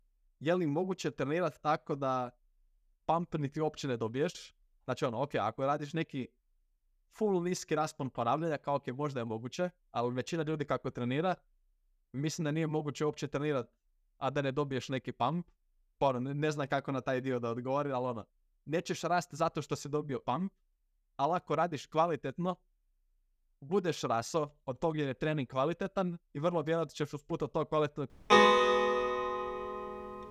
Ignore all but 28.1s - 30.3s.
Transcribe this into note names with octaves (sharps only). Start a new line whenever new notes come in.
G#3 B3 F#4